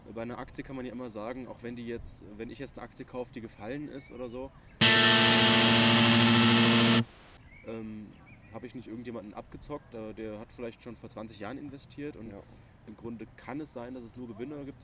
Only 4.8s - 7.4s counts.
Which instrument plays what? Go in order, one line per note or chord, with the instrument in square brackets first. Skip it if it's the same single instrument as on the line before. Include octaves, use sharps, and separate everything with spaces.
[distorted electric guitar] A#2 A3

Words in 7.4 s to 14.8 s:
ähm, habe ich nicht irgendjemanden abgezockt, der hat vielleicht schon vor 20 Jahren investiert und Ja. im Grunde kann es sein, dass es nur Gewinner gibt.